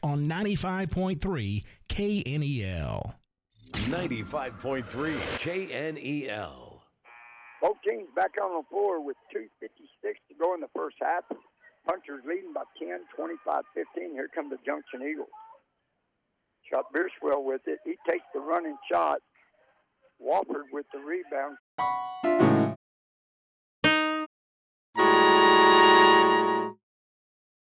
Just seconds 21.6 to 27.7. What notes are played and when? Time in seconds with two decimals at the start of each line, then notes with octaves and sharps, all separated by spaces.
21.78 F#5 B5 C#6
22.23 D4 F4 E5
22.39 A2 C#3 E3 G#3 D#4 F#4
23.84 D#4
24.98 A2 G3 G#3 F#4 A#5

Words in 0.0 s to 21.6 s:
on 95.3 KNEL. 95.3 KNEL. Both teams back on the floor with 2.56 to go in the first half. Punchers leading by 10, 25 15. Here come the Junction Eagles. Shot Bierswell with it. He takes the running shot. Wofford with the rebound.